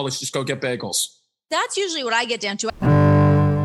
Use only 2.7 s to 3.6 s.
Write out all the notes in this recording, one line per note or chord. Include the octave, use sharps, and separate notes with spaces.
G2 D3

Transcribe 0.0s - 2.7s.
Let's just go get bagels. That's usually what I get down to.